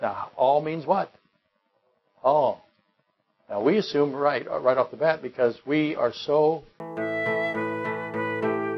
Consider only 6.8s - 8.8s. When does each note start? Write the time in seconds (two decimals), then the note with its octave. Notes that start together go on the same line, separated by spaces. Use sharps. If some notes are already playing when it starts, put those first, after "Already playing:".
Already playing: E3 A3
6.97 A2 E5
7.26 E3 A3
7.55 A2 B4
7.84 E3 A3
8.14 A2 B4
8.42 E3 A3 G4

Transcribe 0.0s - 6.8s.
Now, all means what? All. Now we assume right right off the bat because we are so